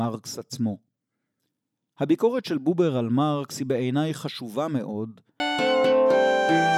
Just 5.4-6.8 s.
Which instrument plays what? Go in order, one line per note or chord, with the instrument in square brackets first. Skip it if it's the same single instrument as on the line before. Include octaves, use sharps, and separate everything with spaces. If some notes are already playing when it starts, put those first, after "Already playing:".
Already playing: [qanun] D4 [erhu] F#5
[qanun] A3 C4
A3 C4
[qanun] G3 [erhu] G5
[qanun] E3